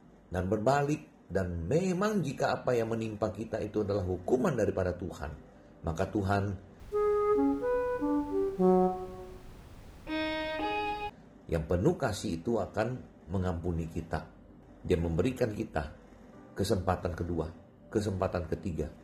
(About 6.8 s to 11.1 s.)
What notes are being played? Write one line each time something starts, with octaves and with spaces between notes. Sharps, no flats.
G#4
C#4
B4
D4
G4
F#3
D#4
G#4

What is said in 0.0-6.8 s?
dan berbalik dan memang jika apa yang menimpa kita itu adalah hukuman daripada Tuhan, maka Tuhan